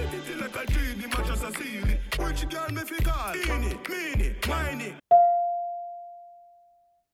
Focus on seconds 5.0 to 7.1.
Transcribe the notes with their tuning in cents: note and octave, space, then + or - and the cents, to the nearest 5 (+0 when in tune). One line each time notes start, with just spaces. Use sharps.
F5 -5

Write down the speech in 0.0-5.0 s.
me titty like a genie, match as a ceiling. Which girl me fi call? Beanie, meanie, miney,